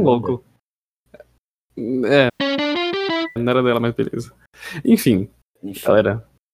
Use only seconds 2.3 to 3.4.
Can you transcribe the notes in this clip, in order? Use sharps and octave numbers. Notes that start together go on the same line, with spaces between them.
C#4
D4
F4
G4
E4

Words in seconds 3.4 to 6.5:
não era dela, mas beleza. Enfim, Enfim, galera.